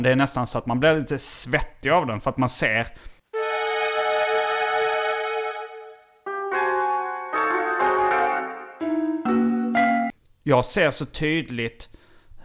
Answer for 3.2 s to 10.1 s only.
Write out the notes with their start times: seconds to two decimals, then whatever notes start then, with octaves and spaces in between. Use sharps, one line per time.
3.33 A4 D#5 F#5 G#5
6.26 G4
6.51 F#4 C5 G#5 A5
7.33 D#4 A4 C#5 A5
7.50 F4 F#4
7.79 F#3 G#3 C4 C5
8.11 F#4 A4 F5 G5
8.81 D#4 E4
9.25 A#3 F#4 B4 E6
9.75 C#4 F5 G5 B6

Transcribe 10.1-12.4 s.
jag ser så tydligt